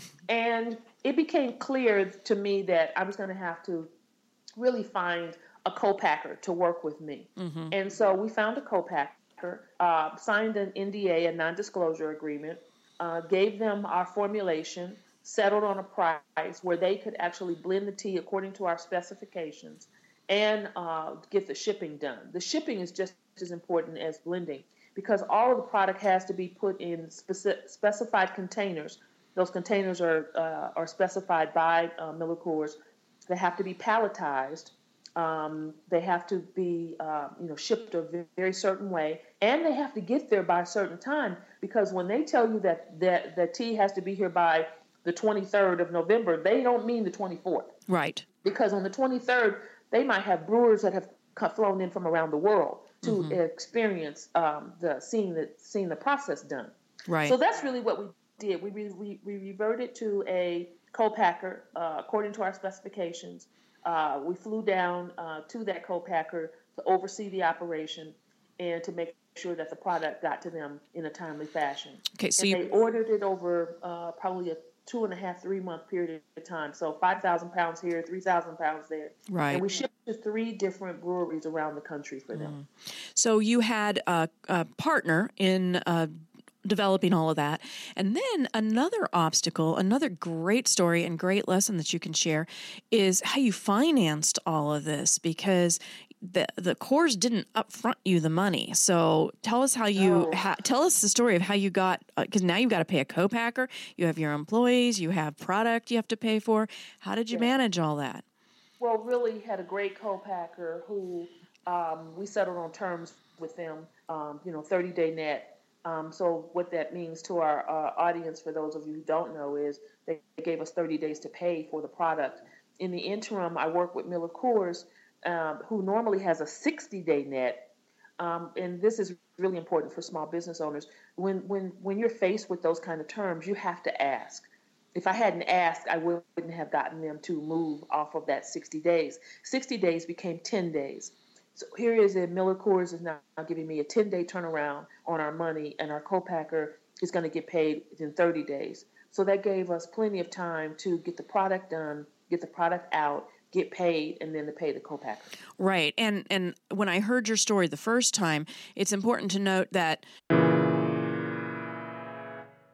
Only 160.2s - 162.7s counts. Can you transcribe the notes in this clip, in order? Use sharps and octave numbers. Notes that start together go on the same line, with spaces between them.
A#2 C#3 E3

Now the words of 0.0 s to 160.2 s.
And it became clear to me that I was going to have to really find a co-packer to work with me. Mm-hmm. And so we found a co-packer, uh, signed an NDA, a non-disclosure agreement, uh, gave them our formulation, settled on a price where they could actually blend the tea according to our specifications and uh, get the shipping done. The shipping is just as important as blending because all of the product has to be put in speci- specified containers. Those containers are uh, are specified by uh, Miller Coors. They have to be palletized. Um, they have to be uh, you know shipped a very certain way, and they have to get there by a certain time because when they tell you that that the tea has to be here by the 23rd of November, they don't mean the 24th. Right. Because on the 23rd, they might have brewers that have flown in from around the world to mm-hmm. experience um, the seeing the seeing the process done. Right. So that's really what we did. We we, we reverted to a co-packer uh, according to our specifications. Uh, we flew down uh, to that co-packer to oversee the operation and to make sure that the product got to them in a timely fashion. Okay, so and you... they ordered it over uh, probably a two and a half, three month period of time. So 5,000 pounds here, 3,000 pounds there. Right. And we shipped to three different breweries around the country for them. Mm. So you had a, a partner in uh, developing all of that. And then another obstacle, another great story and great lesson that you can share is how you financed all of this because the the Coors didn't upfront you the money. So tell us how you ha, tell us the story of how you got because uh, now you've got to pay a co-packer, you have your employees, you have product you have to pay for. How did you yeah. manage all that? Well, really had a great co-packer who um, we settled on terms with them. Um, you know, thirty day net. Um, so what that means to our uh, audience, for those of you who don't know, is they gave us 30 days to pay for the product. In the interim, I work with Miller Coors um, who normally has a 60 day net. Um, and this is really important for small business owners. When, when, when you're faced with those kind of terms, you have to ask. If I hadn't asked, I wouldn't have gotten them to move off of that 60 days. 60 days became 10 days. So here is it. Miller Coors is now giving me a 10 day turnaround on our money, and our co-packer is going to get paid in 30 days. So that gave us plenty of time to get the product done, get the product out, get paid and then to pay the co-packer. Right. And and when I heard your story the first time, it's important to note that